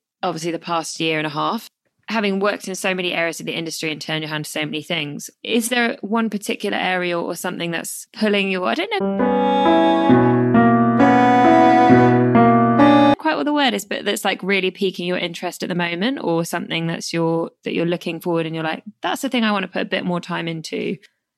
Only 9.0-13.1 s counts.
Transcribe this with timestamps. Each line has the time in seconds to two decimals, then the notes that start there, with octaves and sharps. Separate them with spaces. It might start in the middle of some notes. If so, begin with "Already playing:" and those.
Already playing: G3
9.19 B3 C#4
9.65 E4
10.09 B2
10.54 A#3
10.99 B3 C#4
11.44 E4
11.89 B2
12.35 A#3
12.78 C#4 D4